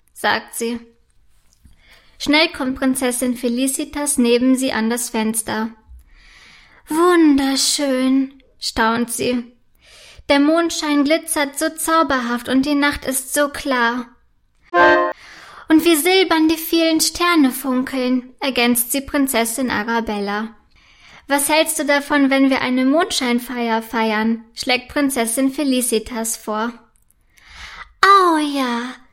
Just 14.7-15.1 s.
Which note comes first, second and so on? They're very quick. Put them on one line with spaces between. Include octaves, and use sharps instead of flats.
F4 C5 D4 D#5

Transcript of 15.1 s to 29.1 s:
Und wie silbern die vielen Sterne funkeln, ergänzt sie Prinzessin Arabella. Was hältst du davon, wenn wir eine Mondscheinfeier feiern? schlägt Prinzessin Felicitas vor. Oh ja,